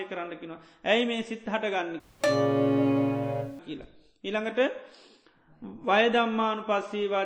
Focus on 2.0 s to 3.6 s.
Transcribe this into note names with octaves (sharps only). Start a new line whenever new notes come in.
A#2 C#3 C#4 D5